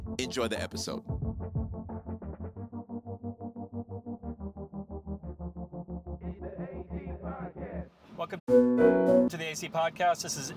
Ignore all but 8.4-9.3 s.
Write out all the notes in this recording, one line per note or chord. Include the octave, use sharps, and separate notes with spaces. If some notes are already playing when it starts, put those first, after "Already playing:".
B2 B4
F#3 C#4 E4 A#4 B4
B2 C#5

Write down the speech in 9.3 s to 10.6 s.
to the AC Podcast. This is